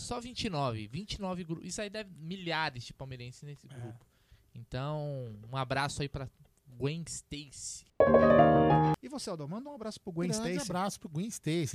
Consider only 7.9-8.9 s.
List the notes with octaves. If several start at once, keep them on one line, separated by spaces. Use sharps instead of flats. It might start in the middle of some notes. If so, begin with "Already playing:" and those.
C#5
D#2 C5
C#5
D#2 D#5
D5
D#3 F5
D#3
D#3 G#5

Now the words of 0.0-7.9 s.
Só 29. 29 grupos. Isso aí deve milhares de palmeirenses É. nesse grupo. Então, um abraço aí pra Gwen Stacy.